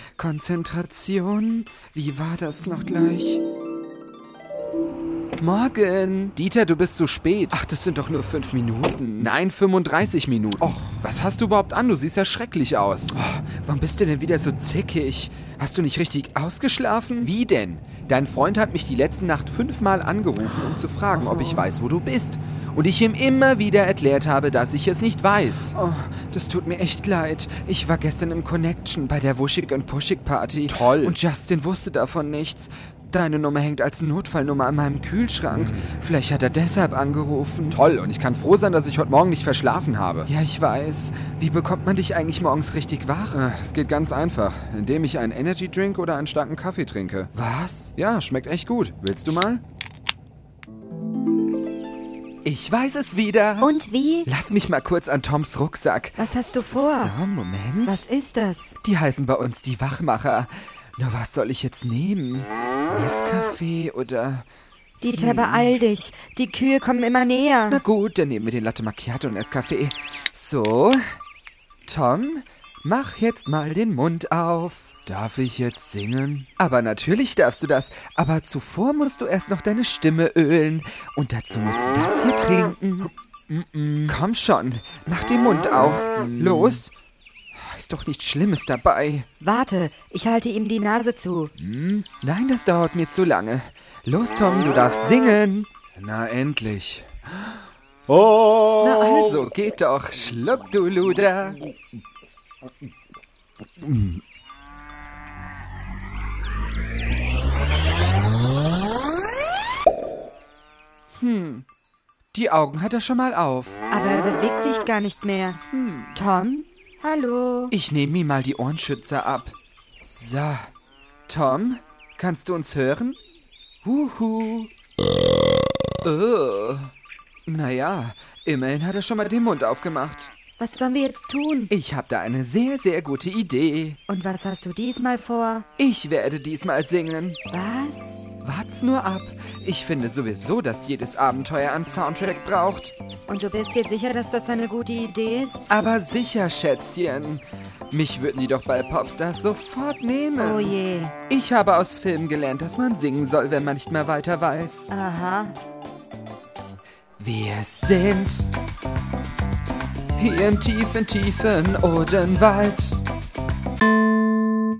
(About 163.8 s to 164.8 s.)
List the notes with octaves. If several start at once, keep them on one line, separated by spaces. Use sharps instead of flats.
A3 C6 A6